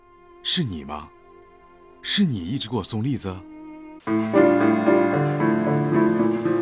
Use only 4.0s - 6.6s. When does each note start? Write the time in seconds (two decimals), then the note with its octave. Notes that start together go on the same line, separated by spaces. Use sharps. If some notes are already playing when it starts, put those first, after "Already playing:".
4.07 A2
4.33 G3 D4 F4
4.60 A2
4.87 G3 D4 F4
5.13 D3
5.40 F3 A3 E4
5.67 D3
5.92 F3 A3 E4
6.19 A#2
6.45 F3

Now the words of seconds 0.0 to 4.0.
是你吗？是你一直给我送栗子？